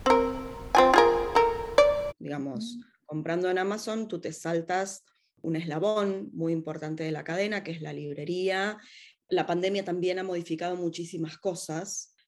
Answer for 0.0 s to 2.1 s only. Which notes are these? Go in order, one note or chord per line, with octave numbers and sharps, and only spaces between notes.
C4 A#4
C4 F4 G#5
F4 G#4 A#4
A4 A#4
D5